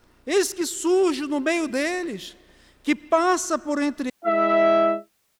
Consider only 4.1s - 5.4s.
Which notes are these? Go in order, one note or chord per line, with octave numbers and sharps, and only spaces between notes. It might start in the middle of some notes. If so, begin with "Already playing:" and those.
G#3 E4 E5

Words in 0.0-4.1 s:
Eis que surge no meio deles, que passa por entre